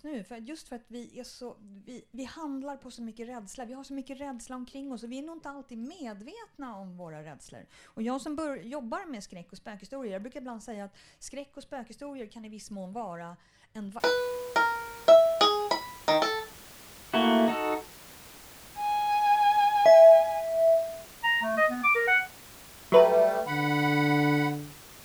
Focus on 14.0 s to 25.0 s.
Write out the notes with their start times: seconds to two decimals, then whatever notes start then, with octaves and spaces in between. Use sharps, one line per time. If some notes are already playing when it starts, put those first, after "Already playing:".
14.04 B4
14.56 A#4
15.08 E5
15.41 G#4
15.71 B5
16.08 D#3
16.22 A4
17.14 A3 A#3 E4 F#4
17.48 D#4 F#4 A4
18.79 G#5
19.86 E5
21.23 A#5
21.42 A3
21.57 D#5
21.70 B3
21.84 D6
21.95 A#4
22.07 F#5
22.92 F#3 G3 A3 B4
23.47 D3 F#5 B5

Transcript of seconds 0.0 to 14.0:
nu. För just för att vi, är så, vi, vi handlar på så mycket rädsla. Vi har så mycket rädsla omkring oss och vi är nog inte alltid medvetna om våra rädslor. Och jag som bör, jobbar med skräck och spökhistorier, jag brukar ibland säga att skräck och spökhistorier kan i viss mån vara en,